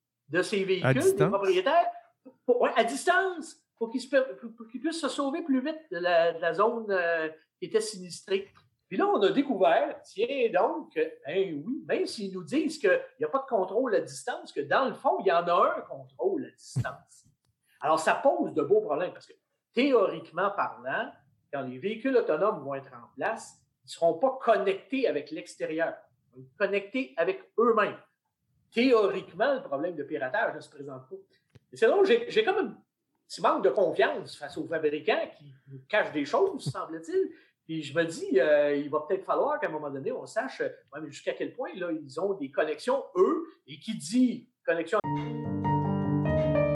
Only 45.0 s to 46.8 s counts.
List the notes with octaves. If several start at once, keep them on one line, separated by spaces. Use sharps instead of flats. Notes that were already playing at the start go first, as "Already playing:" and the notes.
D3 A#5
A#3
G2
D3 A#5
G3
D3
D#2 D#5
D3
D5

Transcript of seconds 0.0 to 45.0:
de ses véhicules, des propriétaires, pour- ouais, à distance, pour qu'ils puissent se sauver plus vite de la, de la zone euh, qui était sinistrée. Puis là, on a découvert, tiens donc, ben oui, même s'ils nous disent qu'il n'y a pas de contrôle à distance, que dans le fond, il y en a un contrôle à distance. Alors, ça pose de beaux problèmes parce que théoriquement parlant, quand les véhicules autonomes vont être en place, ils ne seront pas connectés avec l'extérieur. Ils vont être connectés avec eux-mêmes. Théoriquement, le problème de piratage ne se présente pas. Et c'est donc, j'ai comme un petit manque de confiance face aux fabricants qui nous cachent des choses, semble-t-il. Puis je me dis, euh, il va peut-être falloir qu'à un moment donné, on sache euh, ouais, jusqu'à quel point là, ils ont des connexions, eux, et qui dit connexion